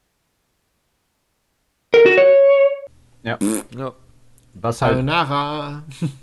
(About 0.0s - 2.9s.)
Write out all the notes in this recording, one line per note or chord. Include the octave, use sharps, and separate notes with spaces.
A#4
F#4
C#5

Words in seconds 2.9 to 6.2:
Ja. ja. Was halt, Sayonara.